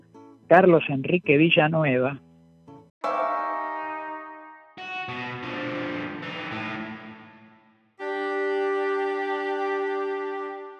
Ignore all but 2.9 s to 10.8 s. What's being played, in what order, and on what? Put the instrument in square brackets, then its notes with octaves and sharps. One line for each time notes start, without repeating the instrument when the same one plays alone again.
[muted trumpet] D#4 [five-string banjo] G4 E5 F5 [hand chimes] G#5 [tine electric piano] C#6
[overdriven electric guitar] F#4
B2
D3 F3
E3 D#4
A2
[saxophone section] D4 G4